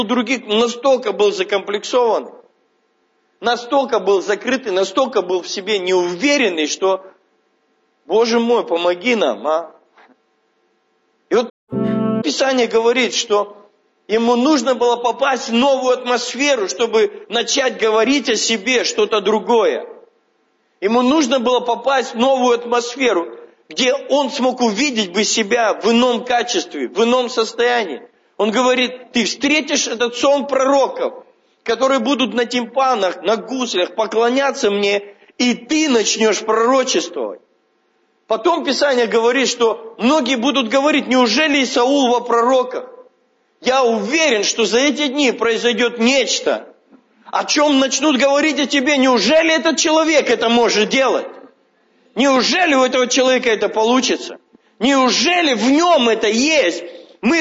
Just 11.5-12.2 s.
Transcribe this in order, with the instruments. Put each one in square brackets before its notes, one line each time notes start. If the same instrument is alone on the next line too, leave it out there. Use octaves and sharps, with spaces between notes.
[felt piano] C3 G3 C4 E4 [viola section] A3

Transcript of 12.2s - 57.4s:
Писание говорит, что Ему нужно было попасть в новую атмосферу, чтобы начать говорить о себе что-то другое. Ему нужно было попасть в новую атмосферу, где он смог увидеть бы себя в ином качестве, в ином состоянии. Он говорит, ты встретишь этот сон пророков, которые будут на тимпанах, на гуслях поклоняться мне, и ты начнешь пророчествовать. Потом Писание говорит, что многие будут говорить, неужели Исаул во пророках? Я уверен, что за эти дни произойдет нечто, о чем начнут говорить о тебе. Неужели этот человек это может делать? Неужели у этого человека это получится? Неужели в нем это есть? Мы